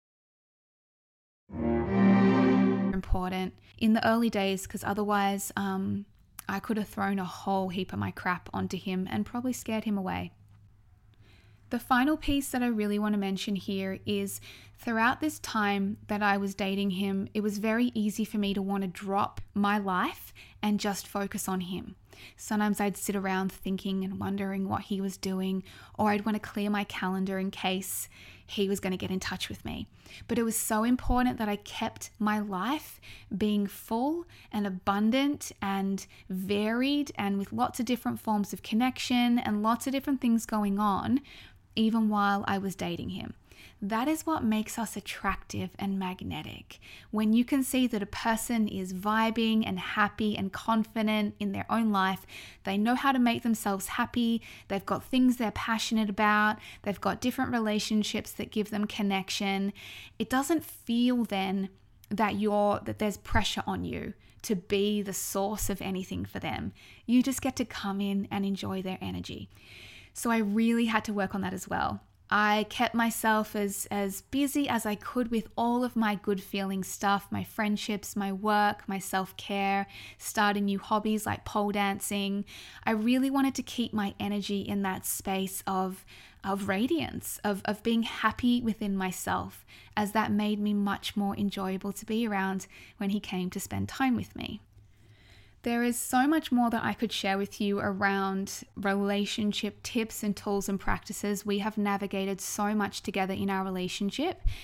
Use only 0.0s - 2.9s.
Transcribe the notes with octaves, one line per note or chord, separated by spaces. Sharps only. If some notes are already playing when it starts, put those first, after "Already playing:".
D#2 A#2
A#2 G3 C4 G4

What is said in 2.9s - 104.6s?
important in the early days, because otherwise, um, I could have thrown a whole heap of my crap onto him and probably scared him away. The final piece that I really want to mention here is throughout this time that I was dating him, it was very easy for me to want to drop my life and just focus on him. Sometimes I'd sit around thinking and wondering what he was doing, or I'd want to clear my calendar in case he was going to get in touch with me. But it was so important that I kept my life being full and abundant and varied and with lots of different forms of connection and lots of different things going on even while I was dating him. That is what makes us attractive and magnetic. When you can see that a person is vibing and happy and confident in their own life, they know how to make themselves happy, they've got things they're passionate about, they've got different relationships that give them connection. It doesn't feel then that you're that there's pressure on you to be the source of anything for them. You just get to come in and enjoy their energy. So I really had to work on that as well. I kept myself as, as busy as I could with all of my good feeling stuff my friendships, my work, my self care, starting new hobbies like pole dancing. I really wanted to keep my energy in that space of, of radiance, of, of being happy within myself, as that made me much more enjoyable to be around when he came to spend time with me. There is so much more that I could share with you around relationship tips and tools and practices. We have navigated so much together in our relationship.